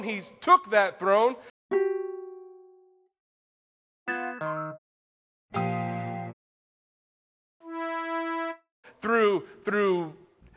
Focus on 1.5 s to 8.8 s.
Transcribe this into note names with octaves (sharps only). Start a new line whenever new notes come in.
F#4 G4
B3 F4 F#5 G#6 A6 E7
D#3 D#5 C6
E6
A#2 F3 G4 F5 D#6
E4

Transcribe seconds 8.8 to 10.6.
through, through